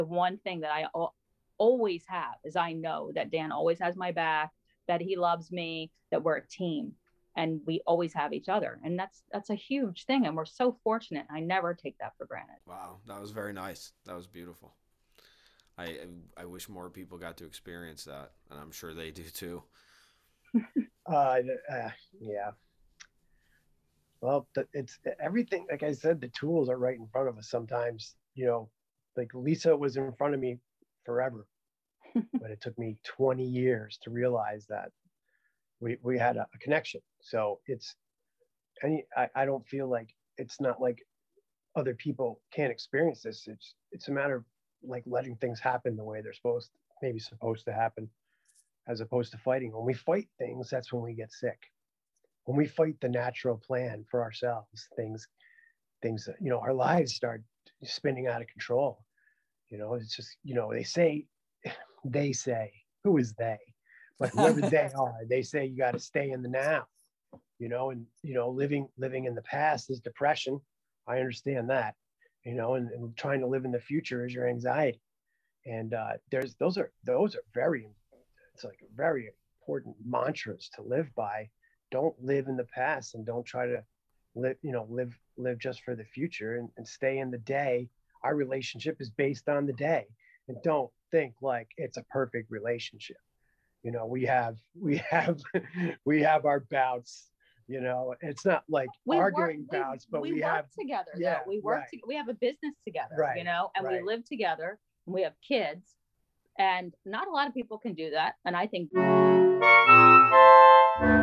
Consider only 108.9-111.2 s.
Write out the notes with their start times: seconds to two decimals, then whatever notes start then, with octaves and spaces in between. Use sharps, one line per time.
108.94 C#3 F#3 A3 C#4 F#4
109.61 A#4 D5 F5 A#5 C#6
109.87 A#2 C4 G#4 A#5 D#6 E6
110.32 C5 E5 A5 C6
110.98 D2 G2 A3